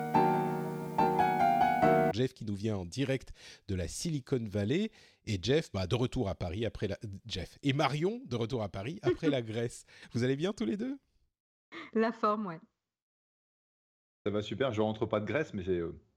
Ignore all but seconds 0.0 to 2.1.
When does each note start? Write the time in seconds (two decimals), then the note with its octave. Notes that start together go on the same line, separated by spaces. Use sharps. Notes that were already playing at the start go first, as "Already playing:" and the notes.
Already playing: D#3 A#3 F#5
0.14 D#3 F#3 A#3 G5 A5
0.98 D#3 F#3 A#3 G5 A5
1.19 F#5 G#5
1.39 F5 G5
1.61 F#5 G#5
1.82 D#3 F#3 A#3 E5 F#5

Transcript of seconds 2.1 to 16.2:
Jeff qui nous vient en direct de la Silicon Valley et Jeff, bah, de retour à Paris après la... Jeff et Marion de retour à Paris après la Grèce. Vous allez bien tous les deux? La forme, ouais. Ça va super. Je rentre pas de Grèce, mais c'est euh,